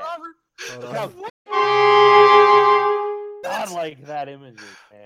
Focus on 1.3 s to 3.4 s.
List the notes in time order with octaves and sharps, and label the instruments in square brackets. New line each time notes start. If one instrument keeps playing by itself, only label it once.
[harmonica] G4 C6 D6 [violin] G#4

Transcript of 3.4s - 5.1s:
godlike that image is, man.